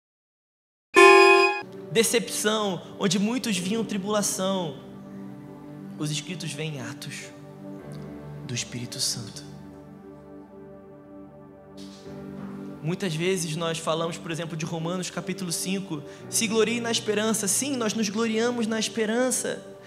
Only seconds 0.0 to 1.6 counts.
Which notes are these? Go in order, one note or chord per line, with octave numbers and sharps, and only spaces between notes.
F4 G4 G#5 D#7